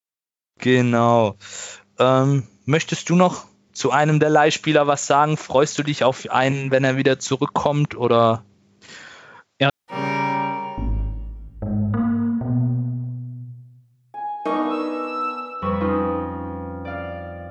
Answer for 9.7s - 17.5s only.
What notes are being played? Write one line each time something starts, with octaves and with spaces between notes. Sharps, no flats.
C#3 G3 A#4
G#1
G#2
A#3
B2
G#5
B3 D4 D#4 A#4 C#6
E6
F2 G3 B4 C#6 E7
C#4 D#4 F4
D5 F5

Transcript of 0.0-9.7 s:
Genau. Ähm, möchtest du noch zu einem der Leihspieler was sagen? Freust du dich auf einen, wenn er wieder zurückkommt? Oder Ja,